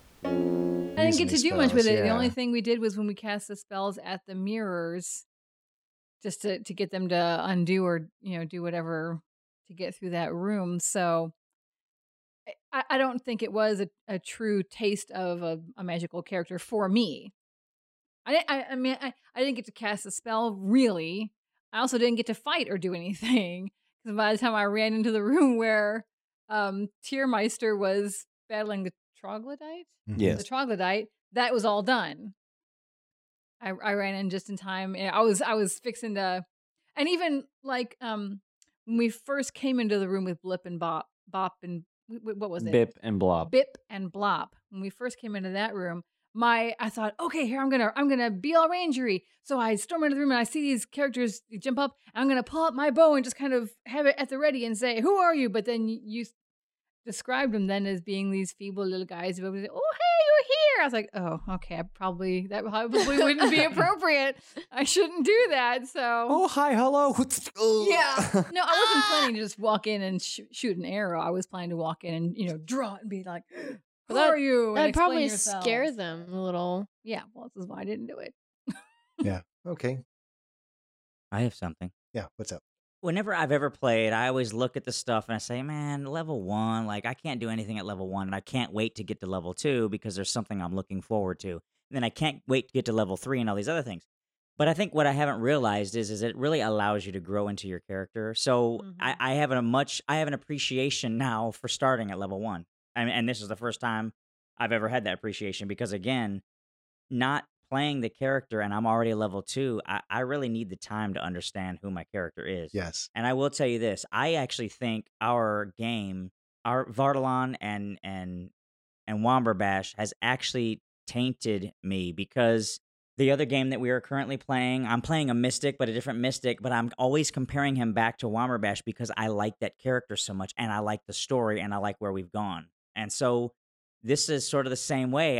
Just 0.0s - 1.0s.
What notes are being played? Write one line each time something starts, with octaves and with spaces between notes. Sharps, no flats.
F2 C#4